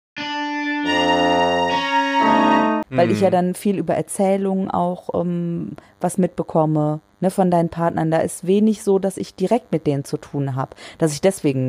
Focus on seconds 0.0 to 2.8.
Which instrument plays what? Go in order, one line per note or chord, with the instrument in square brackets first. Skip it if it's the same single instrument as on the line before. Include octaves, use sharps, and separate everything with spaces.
[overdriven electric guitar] D4
[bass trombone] F2 [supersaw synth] A#5
[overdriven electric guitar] C#4
[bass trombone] G1 [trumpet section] A3 D#4